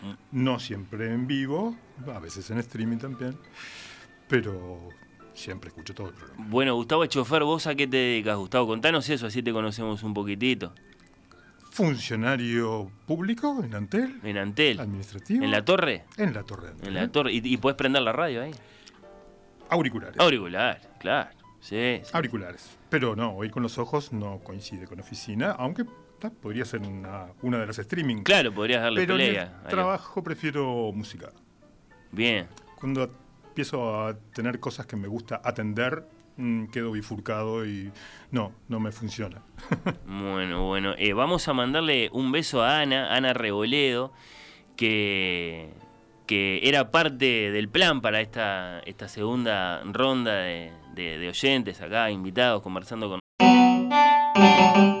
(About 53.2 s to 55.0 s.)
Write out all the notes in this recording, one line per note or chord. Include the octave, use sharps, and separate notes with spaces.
F#3 B3
D4
G3
F#3 D4
F#3
G3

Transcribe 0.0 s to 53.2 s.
No siempre en vivo, a veces en streaming también, pero siempre escucho todo el programa. Bueno, Gustavo Chofer, ¿vos a qué te dedicas, Gustavo? Contanos eso, así te conocemos un poquitito. Funcionario público en Antel. En Antel. Administrativo. ¿En la torre? En la torre. En la torre. ¿Y, y puedes prender la radio ahí? Auriculares. Auriculares, claro. Sí, Auriculares. Pero no, hoy con los ojos no coincide con oficina, aunque podría ser una, una de las streaming. Claro, podrías darle Pero en el trabajo prefiero música. Bien. Cuando empiezo a tener cosas que me gusta atender, mm, quedo bifurcado y no, no me funciona. bueno, bueno, eh, vamos a mandarle un beso a Ana, Ana Reboledo, que, era parte del plan para esta, esta segunda ronda de, oyentes acá, invitados, conversando con